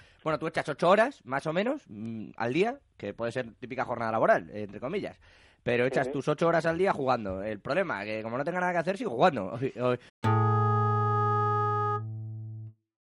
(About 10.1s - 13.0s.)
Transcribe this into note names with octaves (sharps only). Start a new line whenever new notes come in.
A2 G#4